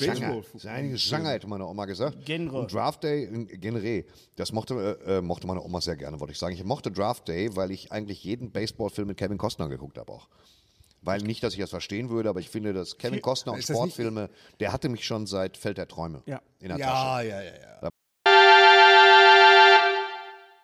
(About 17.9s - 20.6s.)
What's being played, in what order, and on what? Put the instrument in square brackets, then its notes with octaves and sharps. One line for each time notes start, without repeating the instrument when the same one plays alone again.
[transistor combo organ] G4 F5 A5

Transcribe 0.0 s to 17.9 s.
Ja, Baseball. Das ist ein Genre, hätte meine Oma gesagt. Genre. Und Draft Day, Genre, das mochte, äh, äh, mochte meine Oma sehr gerne, wollte ich sagen. Ich mochte Draft Day, weil ich eigentlich jeden Baseballfilm mit Kevin Costner geguckt habe auch. Weil nicht, dass ich das verstehen würde, aber ich finde, dass Kevin Costner und Sportfilme, der hatte mich schon seit Feld der Träume Ja. in der Ja, Tasche. ja, ja, ja.